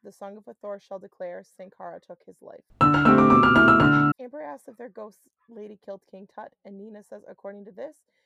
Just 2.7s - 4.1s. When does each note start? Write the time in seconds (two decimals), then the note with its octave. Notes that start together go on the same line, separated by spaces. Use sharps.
2.81 D3 E6
2.94 F6
3.05 A3 C4 G4 E6
3.18 D6
3.30 B2 D6
3.43 F6
3.55 A3 E4 F6
3.68 E6
3.80 D3 F6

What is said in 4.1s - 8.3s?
Amber asks if their ghost lady killed King Tut, and Nina says, according to this,